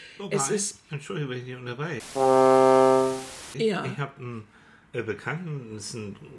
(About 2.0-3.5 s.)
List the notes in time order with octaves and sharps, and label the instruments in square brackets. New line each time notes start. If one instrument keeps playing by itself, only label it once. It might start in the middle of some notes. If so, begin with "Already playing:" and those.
[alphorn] C3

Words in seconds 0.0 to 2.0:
Wobei, es ist. Entschuldigung, wenn ich nicht dabei.